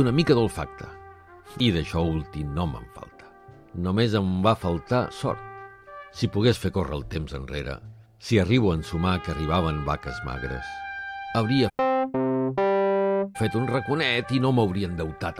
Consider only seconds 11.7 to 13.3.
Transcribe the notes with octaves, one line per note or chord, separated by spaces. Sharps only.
C4
C3
G3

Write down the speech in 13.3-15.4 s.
fet un raconet i no m'hauria endeutat